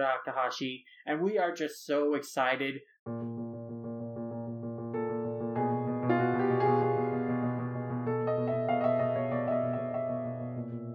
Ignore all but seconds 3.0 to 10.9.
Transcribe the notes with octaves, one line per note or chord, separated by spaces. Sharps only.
A#2
A#2
A#2
A#2
A#2
A#2
A#2
A#2
A#2
A#2
A#2
A#2
A#2 A4
A#2
A#2
A#2
B2 G#4
B2
B2
B2
F4
B2 F#4
B2
G4
B2
G#4
B2
B2 G#4
B2
B2
B2
B2
B2
B2
B2
B2 A4
B2
D#5
B2
B2 E5
B2 F5
D#5
B2 E5
B2 D#5
B2 C#5
B2 D5
B2 D#5 E5
B2
B2 E5
B2 E5
B2
B2
B2
A#2
A#2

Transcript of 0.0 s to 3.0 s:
Takahashi, and we are just so excited